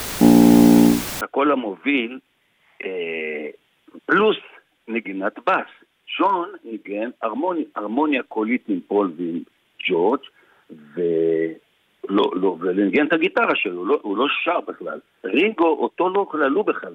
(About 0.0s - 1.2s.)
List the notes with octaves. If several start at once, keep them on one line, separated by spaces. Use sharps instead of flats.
A#1